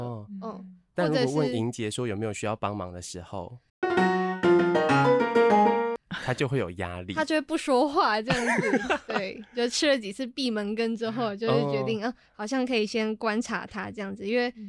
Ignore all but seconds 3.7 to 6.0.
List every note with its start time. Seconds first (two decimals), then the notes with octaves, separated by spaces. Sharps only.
3.83 F#4
3.90 F4
3.97 F#3 F#4
4.43 F3 F4
4.59 F3 F4
4.74 D#3 D#4
4.89 C#3 C#4
5.04 B3 B4
5.20 A#3 A#4
5.35 A#3 A#4
5.50 G#3 G#4
5.65 A#3 A#4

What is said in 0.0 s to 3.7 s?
哦，嗯，但如果问盈洁说有没有需要帮忙的时候。